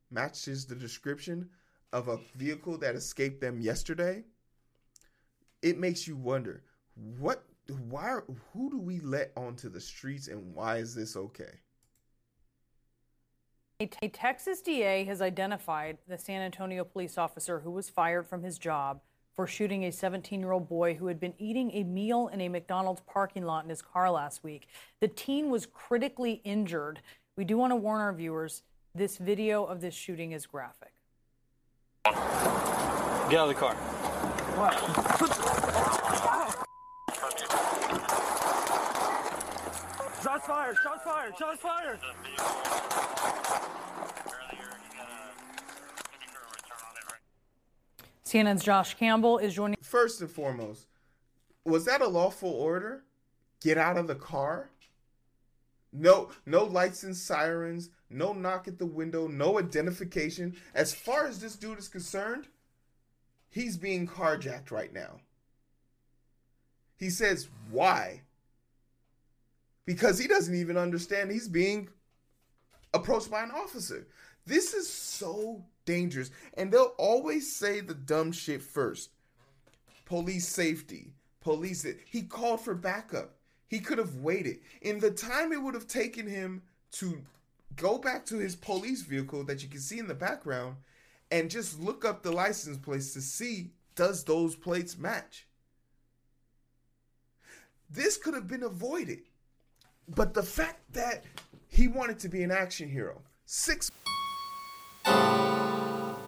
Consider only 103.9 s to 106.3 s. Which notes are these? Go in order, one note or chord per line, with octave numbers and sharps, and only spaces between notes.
C#6
A2 C#3 G3 C4 F#5 A5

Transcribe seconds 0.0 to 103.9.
matches the description of a vehicle that escaped them yesterday, it makes you wonder what why who do we let onto the streets and why is this okay? A Texas DA has identified the San Antonio police officer who was fired from his job for shooting a 17 year old boy who had been eating a meal in a McDonald's parking lot in his car last week. The teen was critically injured. We do want to warn our viewers this video of this shooting is graphic. Get out of the car. Shots fired! Shots fired! Shots fired! CNN's Josh Campbell is joining. First and foremost, was that a lawful order? Get out of the car? No, no lights and sirens, no knock at the window, no identification. As far as this dude is concerned, he's being carjacked right now. He says, why? Because he doesn't even understand he's being approached by an officer. This is so dangerous. And they'll always say the dumb shit first police safety, police. He called for backup. He could have waited. In the time it would have taken him to go back to his police vehicle that you can see in the background and just look up the license plates to see does those plates match. This could have been avoided. But the fact that he wanted to be an action hero, six